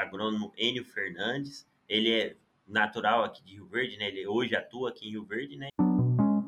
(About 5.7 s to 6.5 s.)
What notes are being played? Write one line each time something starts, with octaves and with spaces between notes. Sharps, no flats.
F#3 B3 D4
B2
G#3 C#4